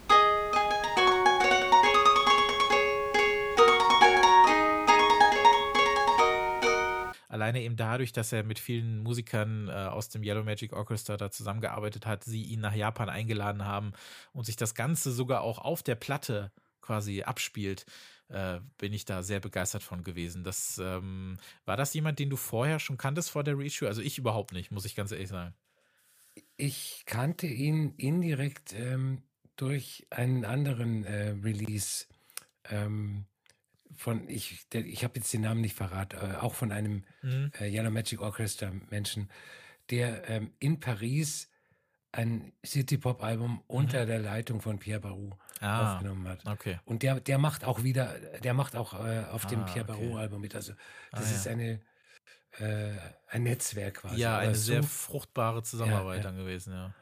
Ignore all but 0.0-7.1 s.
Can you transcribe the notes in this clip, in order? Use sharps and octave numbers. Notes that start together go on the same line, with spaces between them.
G#4 D#5 D#6
G#4 D#5
G#5
A#5
F#4 C#5 C#6
C#6
A#5
G#5
F#4 C#5 F#5
F#5
F#5
A#5
G#4 C#5 C#6
D#6
D#6
C#6
G#4 C#5 C#6
C#6
C#6
C#6
G#4 C#5
G#4 C#5
F#4 A#4 D#6
C#6
A#5
C#6
F#4 A#4 C#5 G#5
G#5
A#5
D#4 G#4 D#5
D#4 G#4 D#5 A#5
C#6
A#5
G#5
G#4 C#5
A#5
C#6
G#4 C#5 C#6
A#5
G#5
A#5
F#4 A#4 D#5
F#4 A#4 D#5 F#5